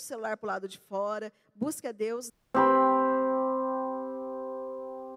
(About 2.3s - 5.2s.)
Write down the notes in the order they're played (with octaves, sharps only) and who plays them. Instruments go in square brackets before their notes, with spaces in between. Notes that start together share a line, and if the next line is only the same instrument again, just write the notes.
[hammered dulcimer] C4 G4 B5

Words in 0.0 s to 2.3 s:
celular para o lado de fora, busque a Deus,